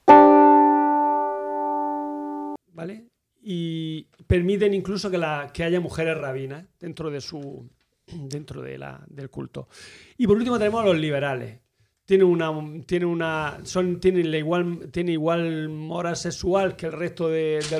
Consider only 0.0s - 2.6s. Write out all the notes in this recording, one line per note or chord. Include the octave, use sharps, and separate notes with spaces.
D4 G4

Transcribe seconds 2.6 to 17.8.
¿vale? Y permiten incluso que, la, que haya mujeres rabinas dentro de su dentro de la, del culto. Y por último tenemos a los liberales. Tienen una, tienen una, son, tienen, la igual, tienen igual moral sexual que el resto de, de